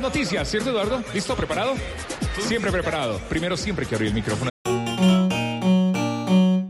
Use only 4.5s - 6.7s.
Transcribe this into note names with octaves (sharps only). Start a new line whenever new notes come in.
A#2 F#4
F4
F#3 F4
E4
A#2 D#4
F#3
A#2 D4
F#3